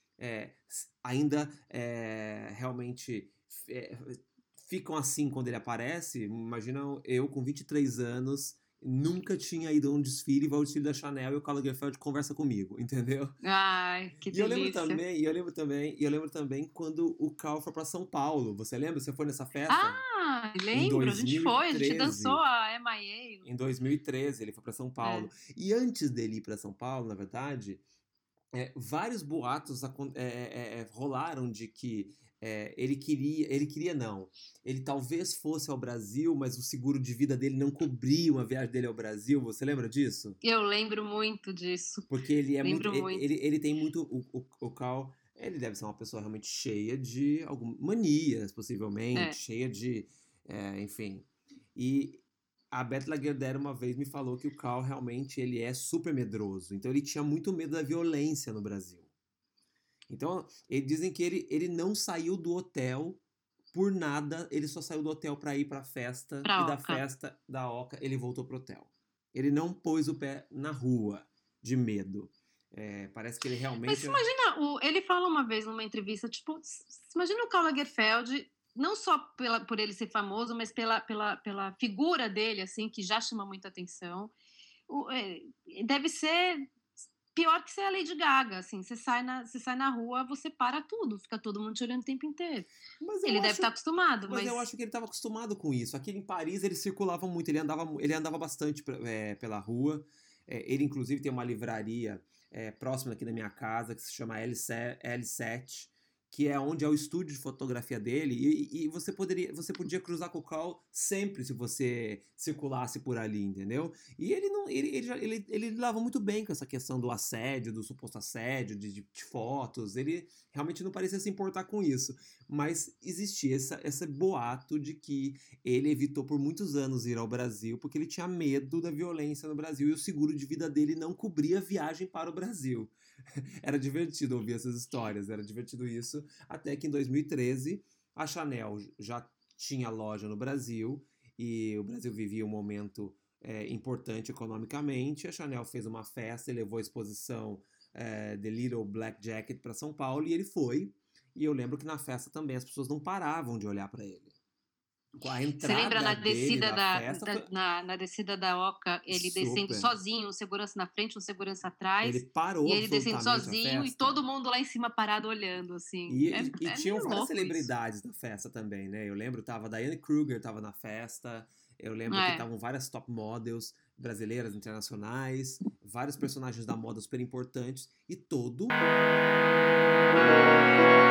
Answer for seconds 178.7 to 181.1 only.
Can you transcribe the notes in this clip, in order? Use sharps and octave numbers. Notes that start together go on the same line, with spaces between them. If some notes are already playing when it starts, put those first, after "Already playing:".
Already playing: D#3 G#3 B3
E3
B2 E3 A#3 C#4 F#4 C#5
D#3
D#3
E3